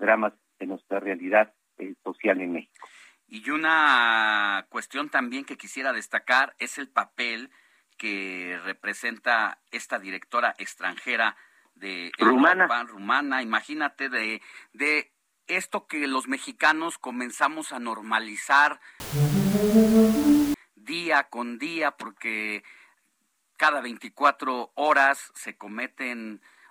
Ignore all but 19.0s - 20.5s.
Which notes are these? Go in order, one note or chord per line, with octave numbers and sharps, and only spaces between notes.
D3
G3
G#3
A3
A3
D4